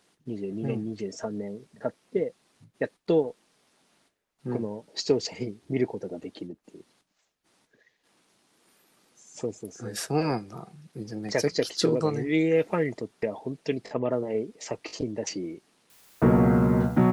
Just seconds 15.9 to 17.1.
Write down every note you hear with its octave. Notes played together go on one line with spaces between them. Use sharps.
C#2 B2 F#3 A#3
B2 F#3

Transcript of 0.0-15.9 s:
22年、う23年経って、やっとうんこの視聴者に見ることができるっていう。そうそうそう。えそうなんだ。めちゃくちゃ貴重だね。NBA ファンにとっては本当にたまらない作品だし、